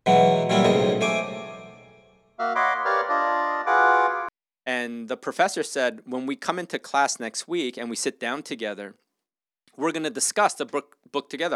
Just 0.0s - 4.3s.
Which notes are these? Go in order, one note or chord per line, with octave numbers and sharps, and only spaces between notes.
B2 E3 F#3 G#3 B3
A#2 E3 F#3 G3 E4 F4
B1 A2 C#3 G#3 C5 D#5
A3 C5 G#5 D6
A#3 F#4 E5 F5
C#5 D#5 F#5 B5 C6 D6
G4 A#4 B4 C#5 D5 F5
D4 F4 D5 D#5
F4 F#4 G#4 B4 F#5 D6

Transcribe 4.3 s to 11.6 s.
And the professor said, when we come into class next week and we sit down together, we're going to discuss the book, book together.